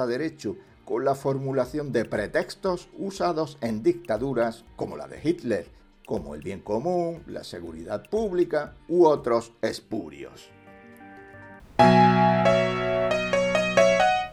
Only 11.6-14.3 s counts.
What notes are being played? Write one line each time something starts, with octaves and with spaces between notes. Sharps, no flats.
B2 F#3 E5 G#5
C#5 E5
D#5
C#5
D#5
C#5 E5
D#5 F#5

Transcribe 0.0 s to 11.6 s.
a derecho, con la formulación de pretextos usados en dictaduras como la de Hitler, como el bien común, la seguridad pública u otros espurios.